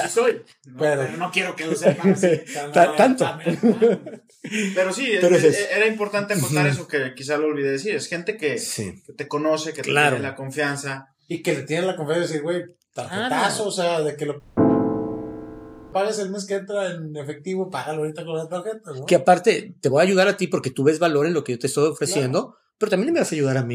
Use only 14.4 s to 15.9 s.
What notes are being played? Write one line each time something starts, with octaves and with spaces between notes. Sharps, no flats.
B1 A2 E3 A3 C4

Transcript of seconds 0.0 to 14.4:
Sí soy. pero, no quiero que lo sepan así. Tanto. Pero sí, era importante contar eso que quizá lo olvidé decir. Es gente que, te conoce, que te tiene la confianza. Y que le tiene la confianza de decir, güey, tarjetazo, o sea, de que lo